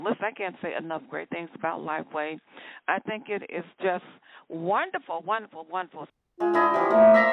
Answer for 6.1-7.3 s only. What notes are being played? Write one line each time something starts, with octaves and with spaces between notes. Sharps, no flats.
G#3 F4
D3 E4 D#5
E3 F3 G4
A3 A#3
E5 A#5 C6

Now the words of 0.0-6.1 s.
Listen, I can't say enough great things about LifeWave. I think it is just wonderful, wonderful, wonderful.